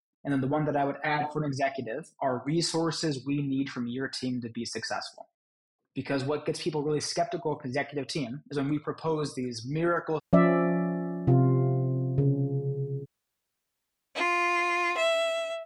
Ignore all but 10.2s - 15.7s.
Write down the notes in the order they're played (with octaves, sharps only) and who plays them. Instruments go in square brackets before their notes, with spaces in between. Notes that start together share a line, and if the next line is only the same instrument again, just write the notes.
[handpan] F3 C#4 D5 E5
C3 F4
C#3
[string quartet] F4
E5